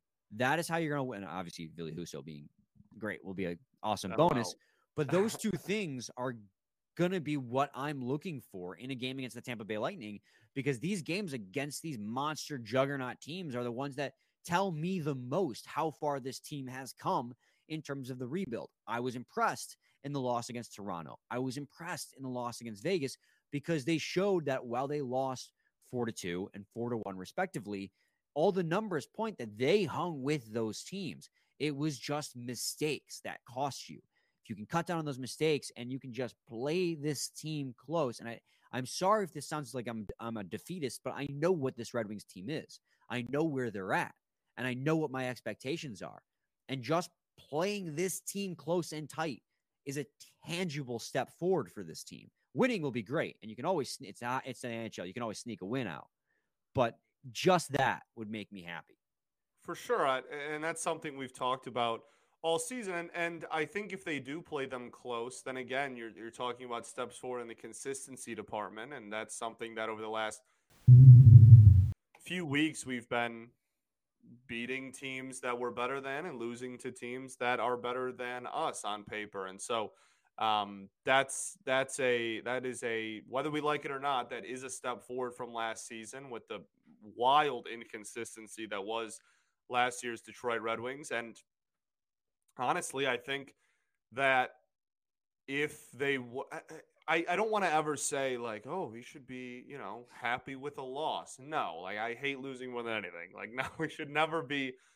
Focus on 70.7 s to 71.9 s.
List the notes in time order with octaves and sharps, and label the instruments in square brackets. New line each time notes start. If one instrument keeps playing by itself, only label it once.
[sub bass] B2
C3
B2
A2
B2
A2
F#2